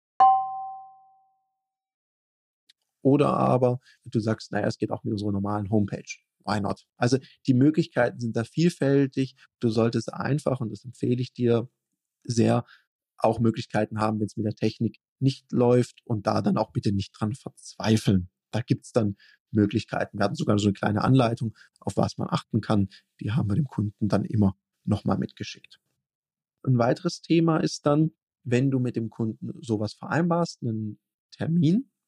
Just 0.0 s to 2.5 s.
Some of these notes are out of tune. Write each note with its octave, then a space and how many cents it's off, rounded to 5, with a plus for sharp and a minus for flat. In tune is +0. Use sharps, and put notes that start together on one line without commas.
G5 -30 C6 +0